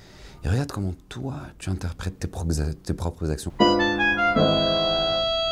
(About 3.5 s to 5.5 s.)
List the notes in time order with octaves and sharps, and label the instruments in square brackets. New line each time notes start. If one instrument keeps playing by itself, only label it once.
[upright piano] G#2 G#3 D4 F4 B4 [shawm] B5
[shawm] A5
G#5
F5
[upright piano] G#1 G#2 E3 G#3 C4 [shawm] E5